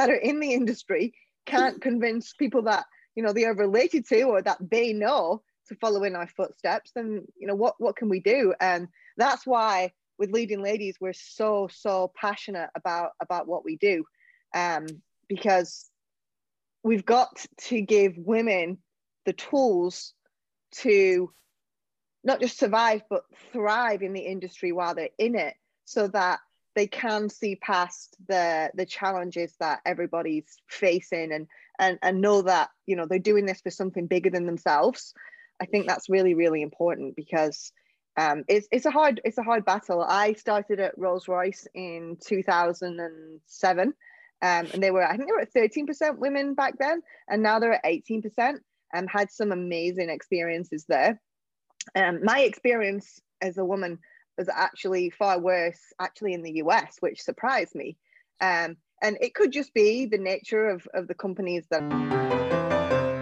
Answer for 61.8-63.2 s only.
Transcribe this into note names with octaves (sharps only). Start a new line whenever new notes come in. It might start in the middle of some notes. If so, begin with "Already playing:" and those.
Already playing: D3
E2
C3 G4
F2 B4
E3 C5
F2 D5
C3 C5